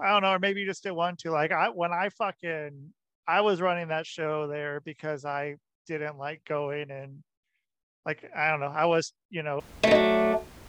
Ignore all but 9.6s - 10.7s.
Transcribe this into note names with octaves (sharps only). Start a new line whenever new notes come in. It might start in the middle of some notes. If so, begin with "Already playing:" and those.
F#3 A3 D4 D#4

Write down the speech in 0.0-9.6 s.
I don't know. Or maybe you just didn't want to. Like I when I fucking I was running that show there because I didn't like going and like I don't know. I was, you know,